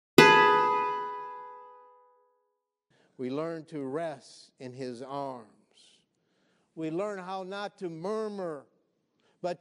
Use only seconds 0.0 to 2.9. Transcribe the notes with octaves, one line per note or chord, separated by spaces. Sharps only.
G#4 B4 A5